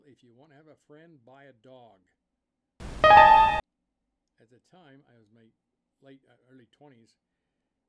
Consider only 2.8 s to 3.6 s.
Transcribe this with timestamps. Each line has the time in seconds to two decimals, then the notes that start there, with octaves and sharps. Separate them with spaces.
3.04 D#5
3.10 G#5
3.17 A5